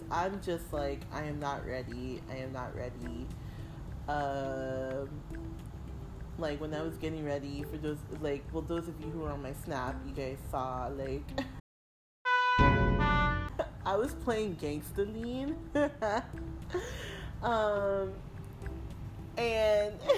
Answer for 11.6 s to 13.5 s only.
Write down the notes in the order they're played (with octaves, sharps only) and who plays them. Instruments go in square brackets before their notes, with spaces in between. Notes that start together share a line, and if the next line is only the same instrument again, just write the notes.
[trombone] B4
[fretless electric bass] F1 B1 C#3
[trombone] D4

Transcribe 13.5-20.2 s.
I was playing Gangsta Lean. um, and